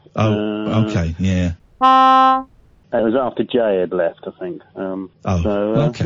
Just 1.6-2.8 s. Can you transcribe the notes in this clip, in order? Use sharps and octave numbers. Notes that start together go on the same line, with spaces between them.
C4